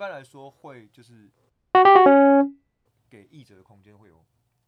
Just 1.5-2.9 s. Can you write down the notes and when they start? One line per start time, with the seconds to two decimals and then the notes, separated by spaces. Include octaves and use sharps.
1.75 F#4
1.85 G4
1.96 F#4
2.06 C#4